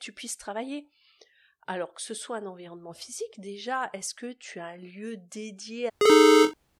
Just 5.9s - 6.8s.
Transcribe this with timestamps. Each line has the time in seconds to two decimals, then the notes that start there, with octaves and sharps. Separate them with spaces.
6.01 G#4
6.05 A4
6.10 D#4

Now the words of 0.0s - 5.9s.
tu puisses travailler. Alors que ce soit un environnement physique, déjà, est-ce que tu as un lieu dédié